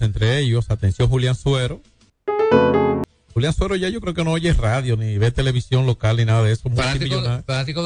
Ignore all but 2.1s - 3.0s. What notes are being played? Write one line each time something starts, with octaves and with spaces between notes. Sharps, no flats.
G#4
A4
F2 C#3 F#3 A3 B4
G#4